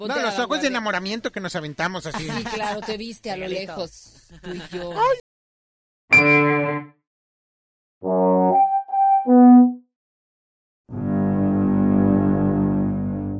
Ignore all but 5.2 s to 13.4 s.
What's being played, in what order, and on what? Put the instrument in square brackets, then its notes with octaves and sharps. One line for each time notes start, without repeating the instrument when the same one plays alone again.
[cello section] D3 [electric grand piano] D7
[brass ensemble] F#2
G5
G5
B3
[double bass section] G1 G2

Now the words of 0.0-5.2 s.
Ponte No, a los ojos de enamoramiento que nos aventamos así. Sí, claro, te viste a lo lejos, tú y yo. Ay,